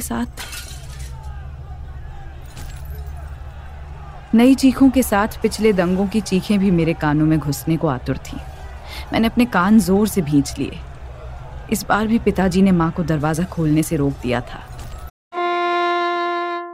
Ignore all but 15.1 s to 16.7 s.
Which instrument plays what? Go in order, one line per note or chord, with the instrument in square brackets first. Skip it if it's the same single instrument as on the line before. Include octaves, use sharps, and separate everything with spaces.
[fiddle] F4